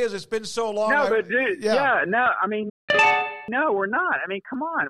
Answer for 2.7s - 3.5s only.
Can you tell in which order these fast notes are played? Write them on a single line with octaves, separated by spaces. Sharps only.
D5 G#4 A5 F#5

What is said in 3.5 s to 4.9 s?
no, we're not. I mean, come on.